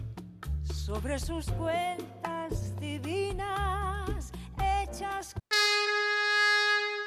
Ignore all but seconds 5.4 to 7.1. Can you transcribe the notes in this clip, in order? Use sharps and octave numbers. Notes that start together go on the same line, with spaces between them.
G#4
G#4